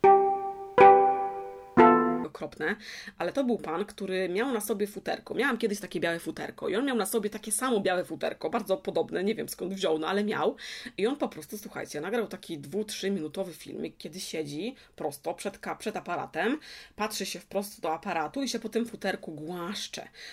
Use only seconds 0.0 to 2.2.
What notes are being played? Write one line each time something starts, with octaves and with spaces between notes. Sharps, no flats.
G4
G4 B4
B3 F4 A4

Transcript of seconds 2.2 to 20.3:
okropne, ale to był pan, który miał na sobie futerko. Miałam kiedyś takie białe futerko i on miał na sobie takie samo białe futerko, bardzo podobne, nie wiem skąd wziął, no ale miał. I on po prostu, słuchajcie, nagrał taki dwu, trzy minutowy filmik, kiedy siedzi prosto przed, przed aparatem, patrzy się wprost do aparatu i się po tym futerku głaszcze.